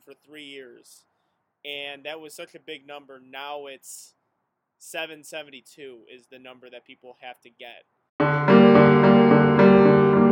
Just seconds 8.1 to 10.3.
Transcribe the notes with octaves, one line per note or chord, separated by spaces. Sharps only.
D3
G3 A#3
D3
G3 A#3
D3
G3 A#3
D3
G3 A#3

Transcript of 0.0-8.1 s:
for three years, and that was such a big number. Now it's 772 is the number that people have to get